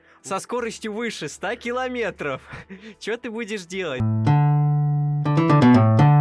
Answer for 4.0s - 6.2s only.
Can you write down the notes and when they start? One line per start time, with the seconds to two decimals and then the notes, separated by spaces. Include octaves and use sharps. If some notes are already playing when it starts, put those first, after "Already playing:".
Already playing: A2
4.27 D3
5.25 D3
5.37 E3
5.50 D3
5.62 B2
5.74 A2
5.99 D3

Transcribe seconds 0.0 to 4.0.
со скоростью выше 100 километров. Что ты будешь делать?